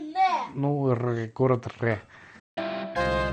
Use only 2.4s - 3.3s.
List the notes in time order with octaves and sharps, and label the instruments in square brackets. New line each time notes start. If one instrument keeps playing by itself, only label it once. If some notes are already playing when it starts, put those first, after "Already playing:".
[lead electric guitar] G3 F4 [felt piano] E4
[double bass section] C2 D3 [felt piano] F4 [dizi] C5 [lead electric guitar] D#5 G#5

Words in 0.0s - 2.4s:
ну, Р, город Р.